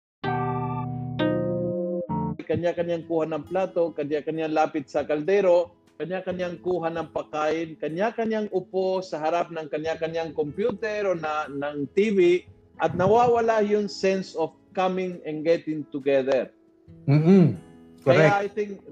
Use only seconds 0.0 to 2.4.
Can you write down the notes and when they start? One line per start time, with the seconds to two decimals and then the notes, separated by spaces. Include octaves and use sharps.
0.24 D#2 B2 G4 F#5 A5 D6
1.19 F#3 D#4 F4 C5
2.09 F2 D3 A3 A#5